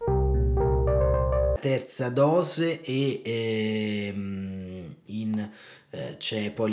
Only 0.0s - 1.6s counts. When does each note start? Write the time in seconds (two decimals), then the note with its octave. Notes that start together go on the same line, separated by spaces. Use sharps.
0.01 A#4
0.07 C2 G4
0.34 A#2
0.57 G4
0.60 C2 A#4
0.87 C2 D5
1.01 C5
1.14 C2 C5
1.32 D5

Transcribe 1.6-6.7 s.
terza dose e ehm, in, eh, c'è poi